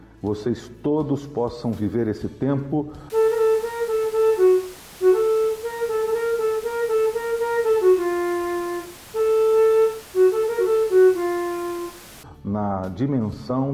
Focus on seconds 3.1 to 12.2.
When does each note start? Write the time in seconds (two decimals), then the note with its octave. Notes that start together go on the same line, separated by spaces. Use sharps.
3.12 A4
3.31 A#4
3.37 A4
3.62 A#4
3.87 A4
4.12 A4
4.37 F#4
5.01 F#4
5.13 A4
5.63 A#4
5.88 A4
6.06 A4
6.14 A#4
6.38 A4
6.63 A#4
6.88 A4
7.13 A#4
7.39 A#4
7.64 A4
7.81 F#4
7.97 F4
9.14 A4
10.14 F#4
10.31 A4
10.48 A#4
10.60 F#4
10.65 A4
10.90 F#4
11.15 F4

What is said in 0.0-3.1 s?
vocês todos possam viver esse tempo